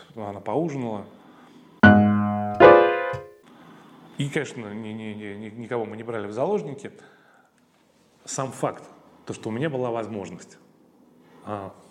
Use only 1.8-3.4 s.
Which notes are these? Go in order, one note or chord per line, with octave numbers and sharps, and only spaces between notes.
G#2 F#6
F4 G#4 B4 C5 D5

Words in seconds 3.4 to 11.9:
и, конечно, ни, ни, ни, никого мы не брали в заложники. Сам факт, то, что у меня была возможность а,